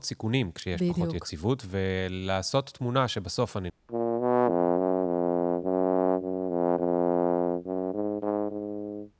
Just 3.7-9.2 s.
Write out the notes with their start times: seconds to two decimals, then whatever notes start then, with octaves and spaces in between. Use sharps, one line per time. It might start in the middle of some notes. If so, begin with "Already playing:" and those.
3.91 A#2
4.21 B2
4.49 F2
4.78 F#2
5.06 F2
5.64 F#2
6.22 F#2
6.49 F2
6.78 F2
7.66 F#2
7.93 G#2
8.22 G#2
8.50 G#2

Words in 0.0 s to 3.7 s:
סיכונים כשיש בדיוק. פחות יציבות, ולעשות תמונה שבסוף אני